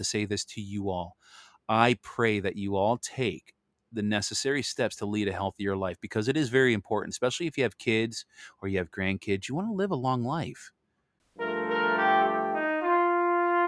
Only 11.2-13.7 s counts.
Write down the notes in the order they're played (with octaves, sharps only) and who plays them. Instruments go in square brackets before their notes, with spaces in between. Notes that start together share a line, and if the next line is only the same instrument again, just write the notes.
[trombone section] G2 F3 A3 A#4
A#4
G4
G4
D#4
F4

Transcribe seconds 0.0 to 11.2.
say this to you all. I pray that you all take the necessary steps to lead a healthier life because it is very important, especially if you have kids or you have grandkids. You want to live a long life.